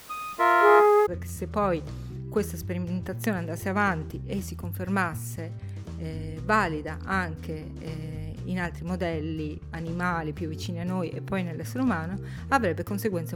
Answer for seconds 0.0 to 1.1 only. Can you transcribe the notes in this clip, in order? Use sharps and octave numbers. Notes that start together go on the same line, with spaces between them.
D#6
F4 A#4 E5
G#4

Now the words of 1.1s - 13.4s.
perché se poi questa sperimentazione andasse avanti e si confermasse eh, valida anche eh, in altri modelli animali più vicini a noi e poi nell'essere umano, avrebbe conseguenze